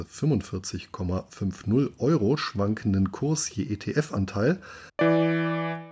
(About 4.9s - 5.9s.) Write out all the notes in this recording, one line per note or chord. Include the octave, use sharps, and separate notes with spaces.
E3 D5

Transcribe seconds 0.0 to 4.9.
45,50 Euro schwankenden Kurs je ETF-Anteil